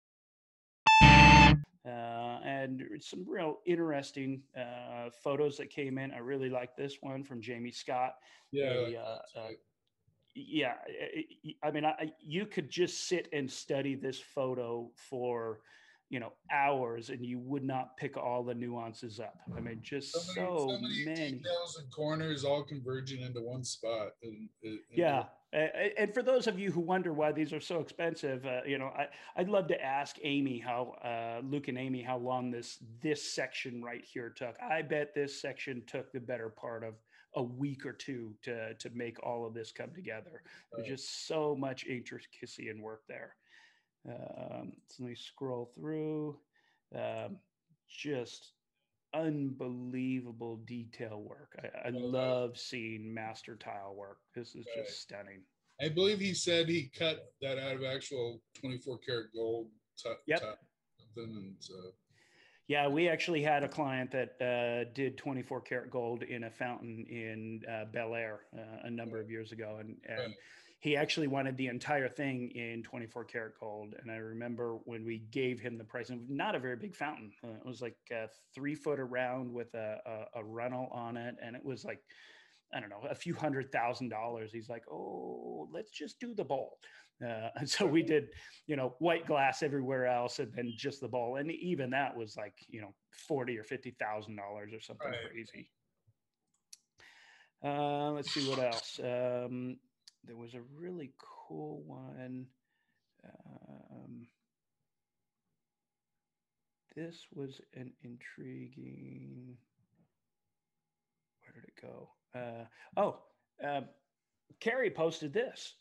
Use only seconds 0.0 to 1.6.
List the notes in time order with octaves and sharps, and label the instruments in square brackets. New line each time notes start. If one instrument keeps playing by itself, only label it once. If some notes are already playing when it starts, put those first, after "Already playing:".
[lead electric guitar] A5
[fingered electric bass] C2 [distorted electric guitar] D#3 D4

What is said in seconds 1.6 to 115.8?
Uh, and some real interesting uh, photos that came in. I really like this one from Jamie Scott. Yeah. A, uh, uh, yeah. I mean, I, you could just sit and study this photo for, you know, hours and you would not pick all the nuances up. I mean, just so, so, so many, many, details and corners all converging into one spot. And, and yeah. And for those of you who wonder why these are so expensive, uh, you know, I, would love to ask Amy how uh, Luke and Amy how long this this section right here took. I bet this section took the better part of a week or two to to make all of this come together. There's just so much intricacy and work there. Um, so let me scroll through. Um, just unbelievable detail work. I, I love seeing master tile work. This is just stunning. I believe he said he cut that out of actual 24 karat gold. T- yep. and so. Yeah, we actually had a client that uh, did 24 karat gold in a fountain in uh, Bel Air uh, a number of years ago, and, and he actually wanted the entire thing in 24 karat gold. And I remember when we gave him the price, and not a very big fountain. Uh, it was like three foot around with a, a, a runnel on it, and it was like I don't know, a few hundred thousand dollars. He's like, oh, let's just do the bowl. Uh, and so we did, you know, white glass everywhere else, and then just the bowl. And even that was like, you know, forty or fifty thousand dollars or something right. crazy. Uh, let's see what else. Um, there was a really cool one. Um, this was an intriguing. Where did it go? Uh, oh, uh, Carrie posted this.